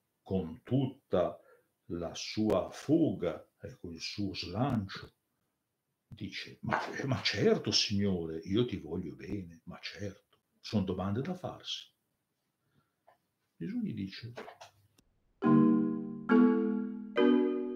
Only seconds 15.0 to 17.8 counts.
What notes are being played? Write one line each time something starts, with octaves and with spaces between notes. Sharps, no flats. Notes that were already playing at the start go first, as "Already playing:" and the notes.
D3 G3 A#3 D#4 G4
G#3 B3 E4 A4
B3 D4 F#4 A#4 D5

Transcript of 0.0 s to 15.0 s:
con tutta la sua fuga, ecco, il suo slancio, dice, ma, ma certo Signore, io ti voglio bene, ma certo, sono domande da farsi. Gesù gli dice,